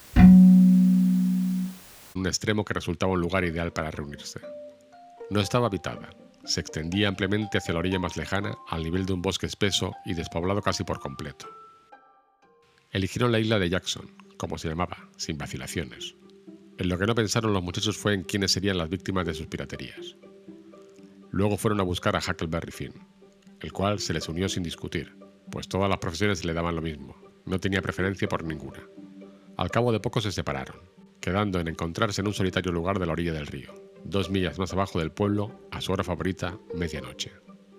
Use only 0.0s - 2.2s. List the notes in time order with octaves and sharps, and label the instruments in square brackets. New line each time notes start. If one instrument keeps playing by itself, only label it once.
[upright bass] F#3 B3